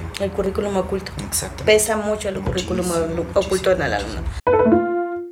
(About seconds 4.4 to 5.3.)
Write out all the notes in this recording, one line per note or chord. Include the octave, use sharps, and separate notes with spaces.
B4
A4
B4
A3
F4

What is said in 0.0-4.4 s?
el currículum oculto. Exacto. Pesa mucho el currículum oculto en el alumno.